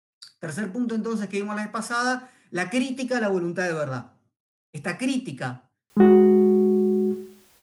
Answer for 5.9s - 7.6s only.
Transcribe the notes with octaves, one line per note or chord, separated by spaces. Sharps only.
G#3 F#4